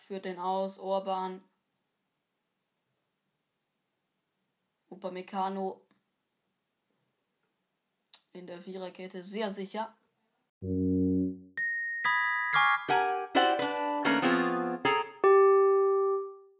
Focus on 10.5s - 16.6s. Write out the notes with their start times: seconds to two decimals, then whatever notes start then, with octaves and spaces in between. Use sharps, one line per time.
10.62 F#2
11.57 A#6
12.04 B5 D#6 G#6 B6
12.53 G#5 C#6 D6 F6 G#6 C7
12.89 G4 A#4 F#5 G#5
13.35 E4 F#4 G4 C5 D5 F#5
13.59 D4 B4
14.05 D#3 A3 A#3 C#4 A#4 B4
14.22 F3 B3 C4 F4 G#4 C#5
14.85 G#4 A4 C#5 G5 A#5
15.24 G4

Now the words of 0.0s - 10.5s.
führt den aus, Orban, Upamecano in der Viererkette sehr sicher.